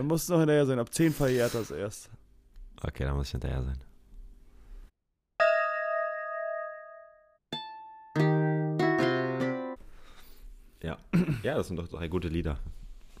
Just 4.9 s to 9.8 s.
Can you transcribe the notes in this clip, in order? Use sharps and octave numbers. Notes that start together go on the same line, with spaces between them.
D#5 E5 D#6 G#6 A#6
A5
D#3 G4
E4 F#4
C3 F4 F#4 C6
C4 D5 B5